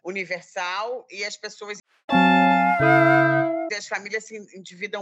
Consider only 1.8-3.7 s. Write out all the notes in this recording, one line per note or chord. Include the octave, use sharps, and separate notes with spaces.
F#3 C4 C#5 F5 G#5 A5
C#3 E4 A4 D#6 G6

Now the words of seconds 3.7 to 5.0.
e as famílias se endividam